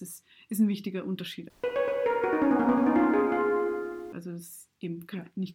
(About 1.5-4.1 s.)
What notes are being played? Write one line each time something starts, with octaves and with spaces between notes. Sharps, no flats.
B4
C#5
B4
A#4
F#4
D#4
C#4
B3
A#3
B3
C#4
D#4
F4
G#4
F4